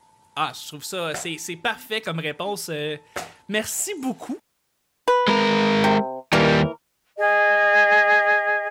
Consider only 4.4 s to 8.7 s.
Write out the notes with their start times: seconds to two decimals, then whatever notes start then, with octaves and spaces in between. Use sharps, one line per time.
5.08 B4
5.28 G#3 A#4
5.84 C3
6.33 D#2 E3 G3 A#3 A#4
7.18 G#4 D#5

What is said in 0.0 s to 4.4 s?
Ah, je trouve ça, c'est parfait comme réponse. euh, merci beaucoup.